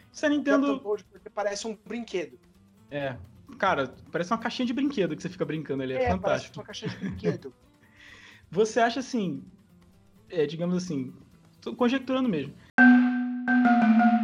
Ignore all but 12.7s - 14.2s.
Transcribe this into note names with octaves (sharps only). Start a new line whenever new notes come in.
B3
B3
A#3
A3
A#3